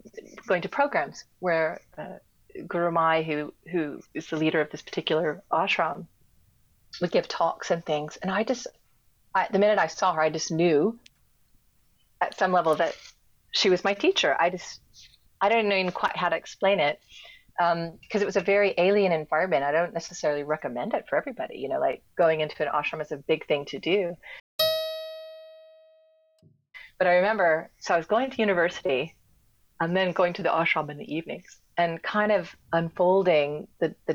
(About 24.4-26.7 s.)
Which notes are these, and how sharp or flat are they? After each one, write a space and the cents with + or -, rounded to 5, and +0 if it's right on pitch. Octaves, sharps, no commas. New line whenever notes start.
D#5 +40